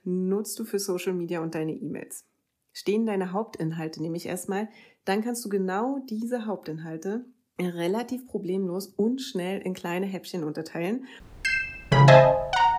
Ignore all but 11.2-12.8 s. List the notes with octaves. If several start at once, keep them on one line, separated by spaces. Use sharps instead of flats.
G6 C7 E7
A1 C#3 B5
C5 D#5 E5 G#5 A5
F#5 A#5